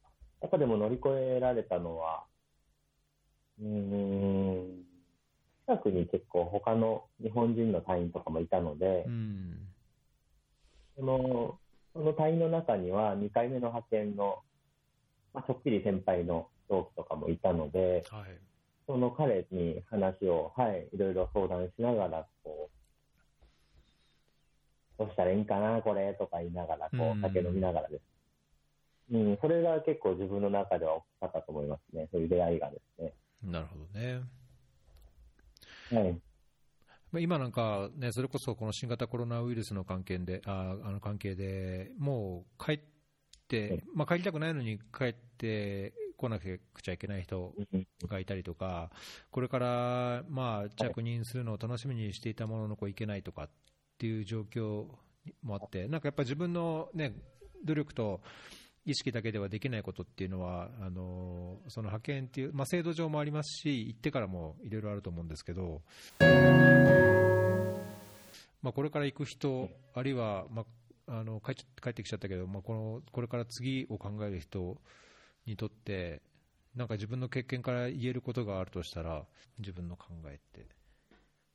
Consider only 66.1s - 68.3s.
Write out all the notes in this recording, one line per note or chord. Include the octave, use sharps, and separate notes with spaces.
E2 C#3 F#3 C#5
G#2 F#3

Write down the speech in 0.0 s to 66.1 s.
やっぱでも乗り越えられたのは、うーん、近くに結構他の日本人の隊員とかもいたのでう、ん。その、その隊員の中には2回目の派遣の、まあ、ちょっぴり先輩の同期とかもいたので、はい。その彼に話を、はい、いろいろ相談しながら、こう、どうしたらいいんかな、これ、とか言いながら、こう酒飲みながらです。うん、それが結構自分の中では大きかったと思いますね。そういう出会いがですね。なるほどね。はい。まあ今なんか、ね、それこそこの新型コロナウイルスの関係で、ああの関係でもう帰って、まあ、帰りたくないのに帰ってこなくちゃいけない人うんがいたりとか、これからまあ着任するのを楽しみにしていたもののこういけないとかっていう状況もあって、なんかやっぱり自分の、ね、努力と意識だけではできないことっていうのは、あのその派遣っていう、まあ、制度上もありますし、行ってからもいろいろあると思うんですけど、